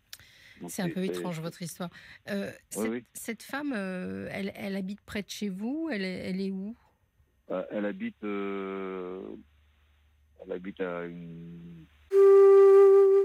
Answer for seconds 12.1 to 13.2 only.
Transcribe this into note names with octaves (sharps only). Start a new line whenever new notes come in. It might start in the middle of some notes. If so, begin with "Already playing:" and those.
G4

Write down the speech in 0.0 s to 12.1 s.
C'est un peu étrange votre histoire. Euh, cette, cette, femme, euh, elle, elle, habite près de chez vous? Elle, elle est où? Elle habite elle habite à une...